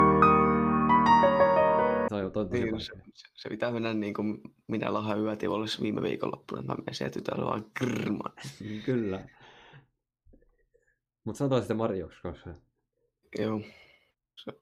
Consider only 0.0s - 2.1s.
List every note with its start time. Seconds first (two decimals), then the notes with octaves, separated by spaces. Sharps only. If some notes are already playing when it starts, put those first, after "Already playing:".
Already playing: D#2 D#3 G3 C#6
0.22 D#6
0.89 B5
1.06 A#5
1.23 C#5
1.40 C#5
1.56 D#5
1.79 B4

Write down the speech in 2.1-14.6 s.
se on tosi Niin, vaikea. se, se, se, pitää mennä niin kuin minä lahan yötivolissa viime viikonloppuna, että mä menen sieltä tytöllä vaan krrman. Kyllä. Mutta sanotaan sitä Marioksi, koska Joo, se,